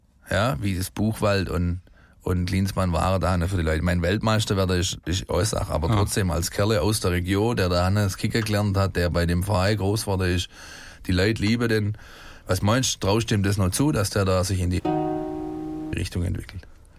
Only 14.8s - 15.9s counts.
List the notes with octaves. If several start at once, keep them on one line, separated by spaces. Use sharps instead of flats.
D#2 D#3 D#4 F#4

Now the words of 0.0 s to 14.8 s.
Ja, wie das Buchwald und und Klinsmann war da für die Leute. Mein Weltmeister wäre ist, ist Äußach, aber ja. trotzdem als Kerle aus der Region, der da das Kicker gelernt hat, der bei dem Verein groß geworden ist, die Leute lieben den. Was meinst du, traust du ihm das noch zu, dass der da sich in die